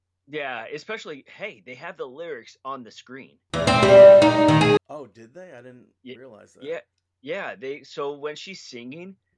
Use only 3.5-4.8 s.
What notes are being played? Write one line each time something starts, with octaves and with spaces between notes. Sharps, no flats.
E2
C4
G3
D#4
D#3
G#4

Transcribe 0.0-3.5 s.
Yeah, especially hey, they have the lyrics on the screen.